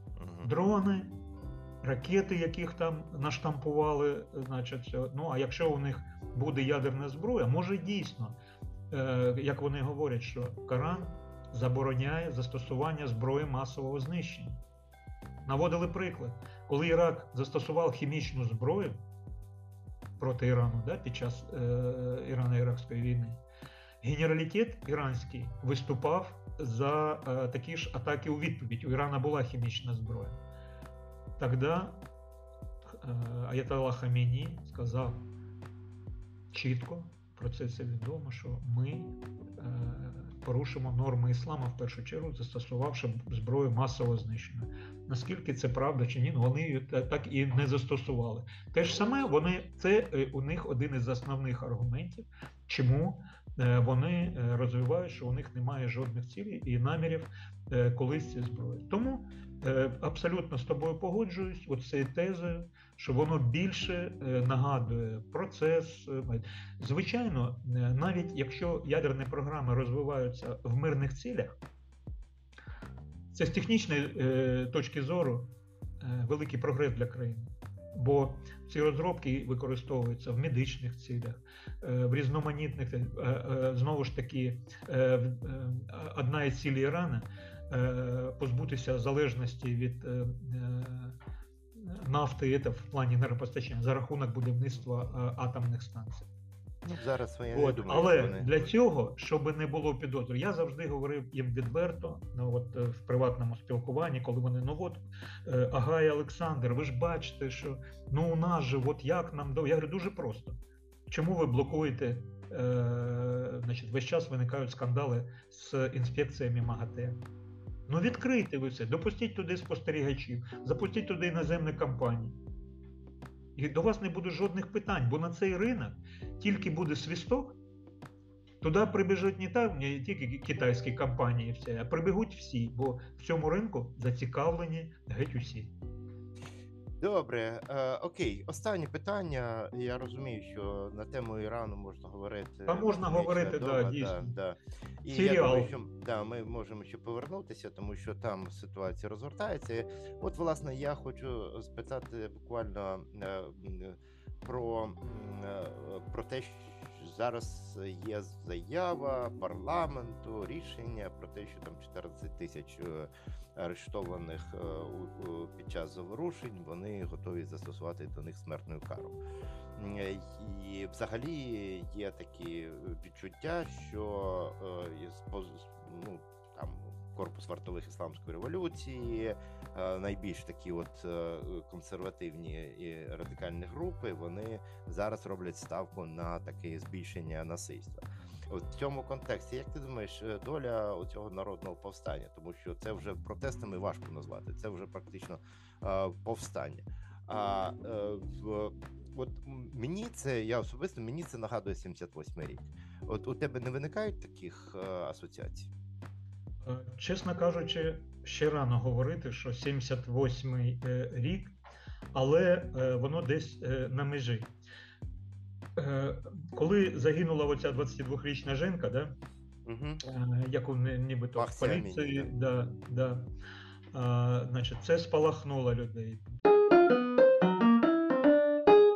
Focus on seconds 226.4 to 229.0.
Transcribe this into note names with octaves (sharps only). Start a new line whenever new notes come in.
G#4
F4
B3
C5
F#3
A#3
E4
C4
D4
G#4